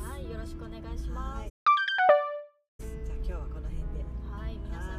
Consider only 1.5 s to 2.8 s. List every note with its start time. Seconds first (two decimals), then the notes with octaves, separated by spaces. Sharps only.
1.66 D6
1.77 G6
1.88 G6
1.98 F#5
2.09 D5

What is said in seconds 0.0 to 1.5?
はいよろしくお願いしまはい。